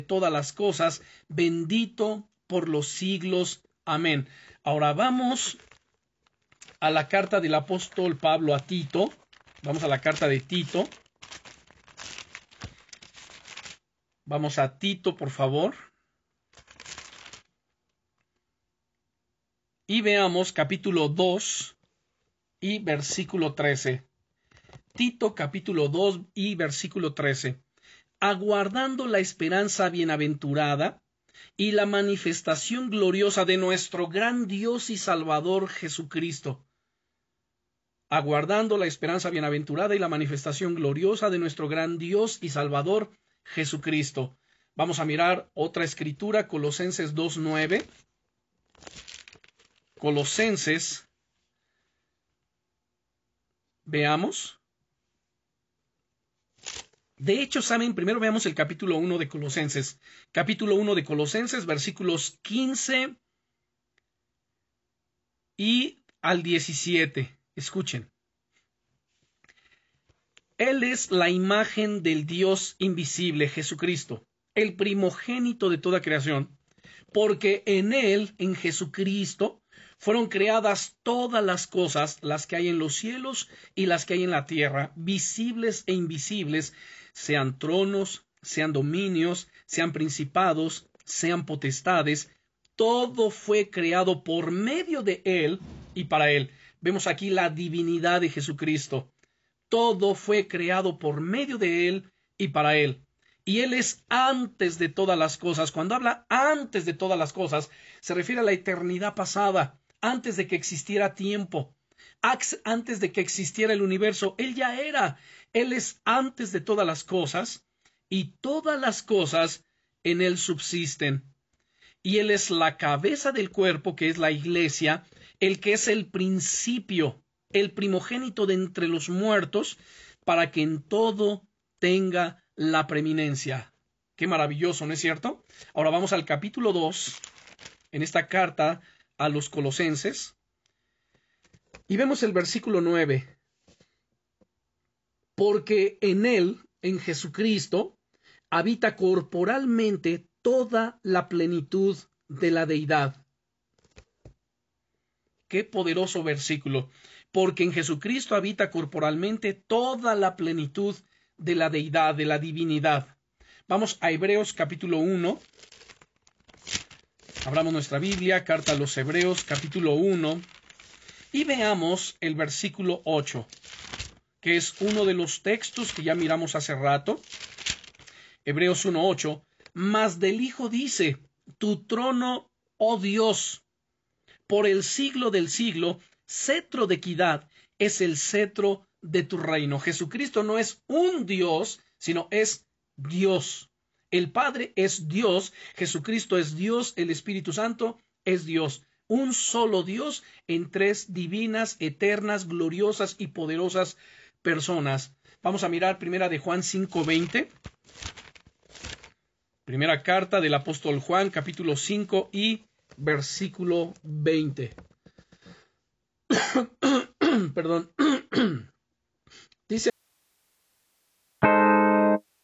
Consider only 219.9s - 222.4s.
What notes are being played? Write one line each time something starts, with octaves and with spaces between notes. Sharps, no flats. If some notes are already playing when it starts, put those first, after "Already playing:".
G#3 D#4 A4 C5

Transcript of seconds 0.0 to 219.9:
todas las cosas, bendito por los siglos. Amén. Ahora vamos a la carta del apóstol Pablo a Tito. Vamos a la carta de Tito. Vamos a Tito, por favor. Y veamos capítulo 2 y versículo 13. Tito capítulo 2 y versículo 13. Aguardando la esperanza bienaventurada y la manifestación gloriosa de nuestro gran Dios y Salvador Jesucristo. Aguardando la esperanza bienaventurada y la manifestación gloriosa de nuestro gran Dios y Salvador Jesucristo. Vamos a mirar otra escritura, Colosenses 2.9. Colosenses. Veamos. De hecho, saben, primero veamos el capítulo 1 de Colosenses. Capítulo 1 de Colosenses, versículos 15 y al 17. Escuchen. Él es la imagen del Dios invisible, Jesucristo, el primogénito de toda creación, porque en Él, en Jesucristo, fueron creadas todas las cosas, las que hay en los cielos y las que hay en la tierra, visibles e invisibles, sean tronos, sean dominios, sean principados, sean potestades, todo fue creado por medio de Él y para Él. Vemos aquí la divinidad de Jesucristo todo fue creado por medio de Él y para Él. Y Él es antes de todas las cosas. Cuando habla antes de todas las cosas, se refiere a la eternidad pasada, antes de que existiera tiempo, antes de que existiera el universo. Él ya era. Él es antes de todas las cosas y todas las cosas en Él subsisten. Y Él es la cabeza del cuerpo, que es la iglesia, el que es el principio el primogénito de entre los muertos, para que en todo tenga la preeminencia. Qué maravilloso, ¿no es cierto? Ahora vamos al capítulo 2, en esta carta a los colosenses, y vemos el versículo 9. Porque en él, en Jesucristo, habita corporalmente toda la plenitud de la deidad. Qué poderoso versículo porque en Jesucristo habita corporalmente toda la plenitud de la deidad, de la divinidad. Vamos a Hebreos capítulo 1. Abramos nuestra Biblia, carta a los Hebreos capítulo 1 y veamos el versículo 8, que es uno de los textos que ya miramos hace rato. Hebreos 1.8, mas del Hijo dice, tu trono, oh Dios, por el siglo del siglo, cetro de equidad es el cetro de tu reino. Jesucristo no es un Dios, sino es Dios. El Padre es Dios, Jesucristo es Dios, el Espíritu Santo es Dios. Un solo Dios en tres divinas, eternas, gloriosas y poderosas personas. Vamos a mirar primera de Juan 5:20. Primera carta del apóstol Juan, capítulo 5 y versículo 20. Perdón. Dice